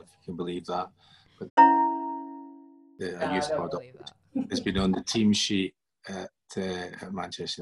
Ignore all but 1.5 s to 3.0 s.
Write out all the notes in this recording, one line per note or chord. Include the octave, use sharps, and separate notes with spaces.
C#4 E4 C#5 E5 F#5 A#5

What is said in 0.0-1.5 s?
if you can believe that. But